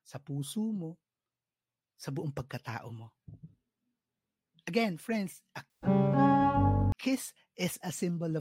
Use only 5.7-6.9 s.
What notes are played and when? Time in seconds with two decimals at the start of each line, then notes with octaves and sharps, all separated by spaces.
5.84 C#3 G3
6.17 C#4
6.55 G1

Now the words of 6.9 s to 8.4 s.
kiss is a symbol